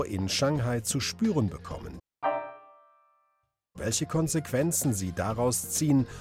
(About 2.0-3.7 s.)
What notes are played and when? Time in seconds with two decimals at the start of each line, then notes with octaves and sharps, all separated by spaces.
2.23 D5 E5 G5 A#5 D6